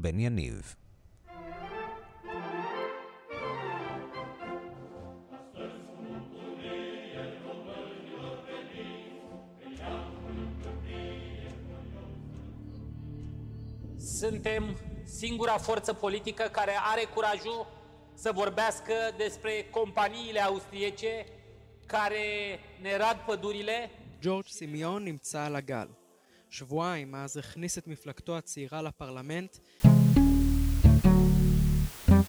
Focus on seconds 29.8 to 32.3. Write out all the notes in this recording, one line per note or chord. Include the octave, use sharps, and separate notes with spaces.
C3 E3 G#3
D#1 C#4
D2 A2 D3 A3
D1 D2 F#3
F2 G3